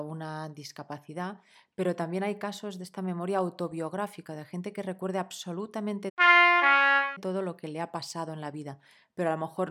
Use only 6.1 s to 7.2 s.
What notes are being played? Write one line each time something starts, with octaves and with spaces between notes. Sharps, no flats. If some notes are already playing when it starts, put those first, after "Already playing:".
F4
C#4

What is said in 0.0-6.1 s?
una discapacidad, pero también hay casos de esta memoria autobiográfica, de gente que recuerde absolutamente